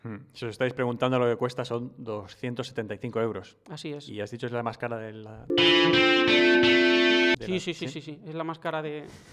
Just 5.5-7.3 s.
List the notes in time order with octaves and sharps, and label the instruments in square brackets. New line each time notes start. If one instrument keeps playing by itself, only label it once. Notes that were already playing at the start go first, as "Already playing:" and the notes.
Already playing: [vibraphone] D4 F4 A4 C5
[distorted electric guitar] E3
C4
[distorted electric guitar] A3 [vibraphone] C4 F4 A4 D5
[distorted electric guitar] A3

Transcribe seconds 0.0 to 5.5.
Hmm. Si os estáis preguntando lo que cuesta, son 275 euros. Así es. Y has dicho es la más cara de la...